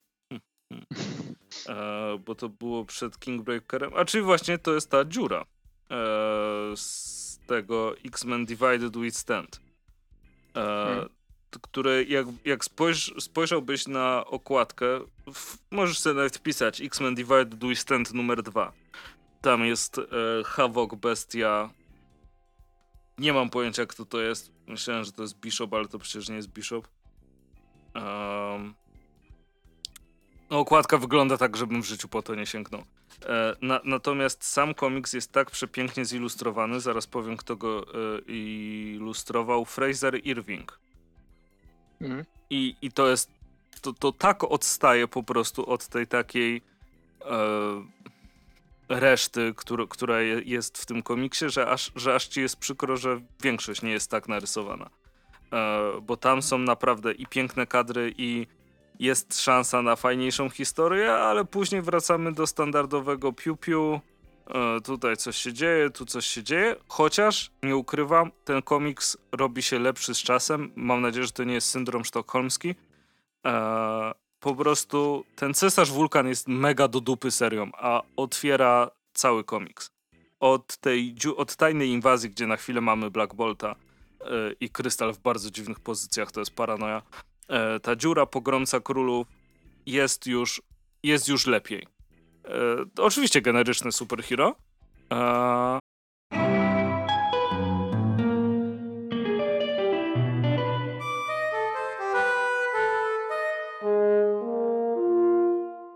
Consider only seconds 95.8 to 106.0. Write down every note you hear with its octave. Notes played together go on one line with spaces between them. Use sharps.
G2 C3 E4
G#5
B4
F#2
A2
A#3
A#3
G#4
D5
D5
G4
E4
B2
D4
B4
D6
D#5
A4
C5
G4
B4
A4
D#5
G#3
A#3
F4